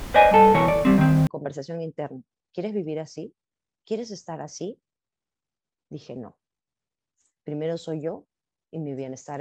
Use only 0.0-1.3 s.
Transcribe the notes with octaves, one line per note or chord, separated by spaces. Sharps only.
B4 C5 D5 D#5 G#5
G2 A4
B2 E3 A#4 C#5
D5
G3 C4
D#3 C4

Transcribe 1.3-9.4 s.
conversación interna, ¿quieres vivir así? ¿Quieres estar así? Dije, no. Primero soy yo y mi bienestar